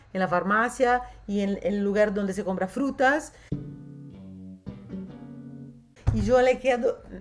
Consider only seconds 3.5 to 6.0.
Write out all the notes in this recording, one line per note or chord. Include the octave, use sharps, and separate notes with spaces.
C#3 F3 G3 B3
F#2
G2 A#2 G3
E2 F#3 A3 C#4
F1 C#3 A#3 B3